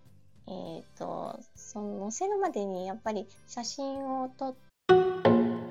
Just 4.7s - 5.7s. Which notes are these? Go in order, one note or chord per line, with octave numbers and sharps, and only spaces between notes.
F#4
A#1